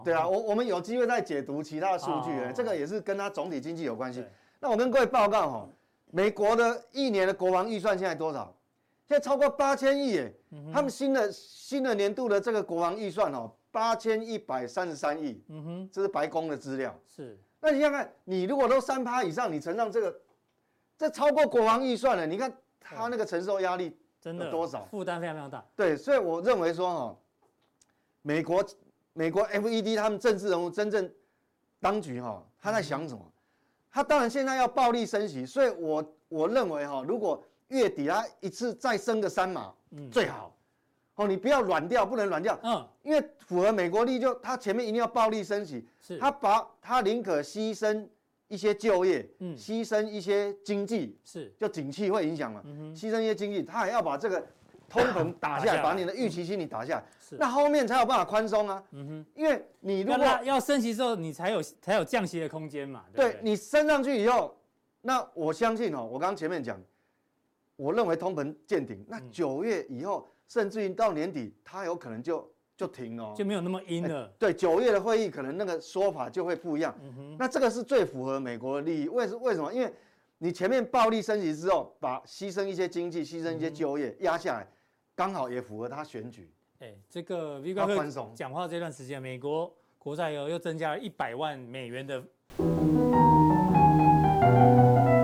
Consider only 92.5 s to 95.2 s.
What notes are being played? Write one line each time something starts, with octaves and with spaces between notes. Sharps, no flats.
E2
D#3
B3
D#2 A#5
D#3
F#3 A5
D#2
G#5
D#3
G#5
D#2
G3 G5
B2 F5
G5
B3 F#5
B2 F#5
B3 F5
E5